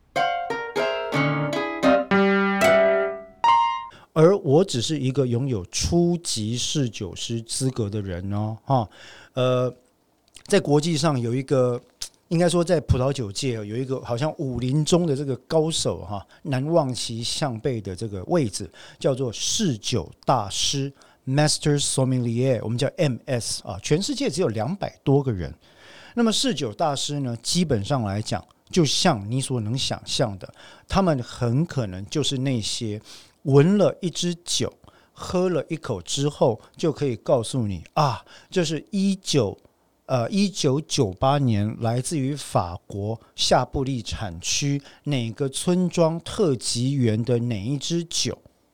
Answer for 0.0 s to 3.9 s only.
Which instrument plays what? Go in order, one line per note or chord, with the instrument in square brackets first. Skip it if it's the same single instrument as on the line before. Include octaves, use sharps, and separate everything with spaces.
[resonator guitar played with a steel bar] C5 F5 F#5
A#4
G#4 A#4 C5 E5
A#2 D3 D#3 C#4
E4 G#4
G3 C4 D#5 F5
[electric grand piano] G3
[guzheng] E5 F#5
[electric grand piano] A#5 C6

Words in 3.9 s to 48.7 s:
而我只是一个拥有初级试酒师资格的人哦，哈，呃，在国际上有一个。应该说，在葡萄酒界有一个好像武林中的这个高手哈，难望其项背的这个位置叫做侍酒大师 （Master Sommelier），我们叫 MS 啊。全世界只有两百多个人。那么侍酒大师呢，基本上来讲，就像你所能想象的，他们很可能就是那些闻了一支酒、喝了一口之后，就可以告诉你啊，这是一九。呃，一九九八年，来自于法国夏布利产区哪个村庄特级园的哪一支酒